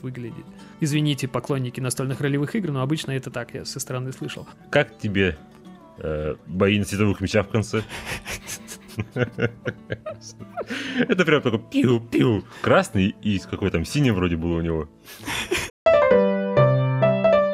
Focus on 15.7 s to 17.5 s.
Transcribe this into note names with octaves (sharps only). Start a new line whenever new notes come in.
E5
D5
C5
G3 B4
C3 D5
G3 E5
E5
D5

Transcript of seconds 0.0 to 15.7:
выглядеть. Извините, поклонники настольных ролевых игр, но обычно это так, я со стороны слышал. Как тебе э, бои на световых мечах в конце? Это прям такой пиу-пиу. Красный и какой там синий вроде был у него.